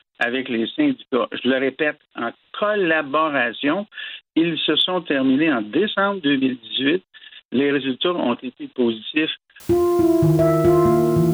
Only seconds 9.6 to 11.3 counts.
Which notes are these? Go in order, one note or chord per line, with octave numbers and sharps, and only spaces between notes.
F4
E4
D#3
E5
F4
A#3
E3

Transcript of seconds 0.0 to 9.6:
avec les syndicats. Je le répète, en collaboration. Ils se sont terminés en décembre 2018. Les résultats ont été positifs